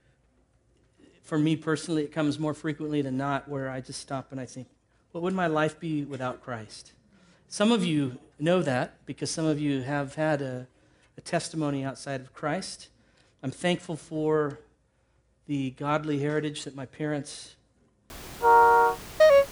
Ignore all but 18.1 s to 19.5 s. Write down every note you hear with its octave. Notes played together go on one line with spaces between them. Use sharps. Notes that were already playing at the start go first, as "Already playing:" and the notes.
D#4 F#4 A#4
D#5
C#5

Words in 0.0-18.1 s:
for me personally, it comes more frequently than not where I just stop and I think, what would my life be without Christ? Some of you know that because some of you have had a, a testimony outside of Christ. I'm thankful for the godly heritage that my parents